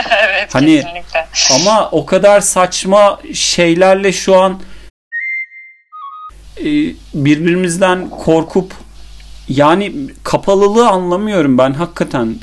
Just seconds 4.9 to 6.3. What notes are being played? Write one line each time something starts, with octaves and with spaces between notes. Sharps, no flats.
A#6
C7
D#6
C#6
D#6